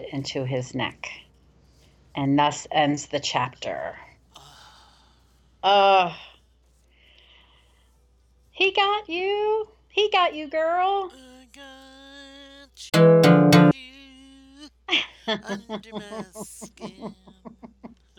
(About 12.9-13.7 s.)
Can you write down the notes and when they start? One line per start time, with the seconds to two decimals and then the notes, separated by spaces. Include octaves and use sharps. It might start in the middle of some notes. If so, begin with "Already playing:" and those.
12.94 E3 G#3
13.23 D3 F3
13.52 D3 F3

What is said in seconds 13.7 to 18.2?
you under my skin.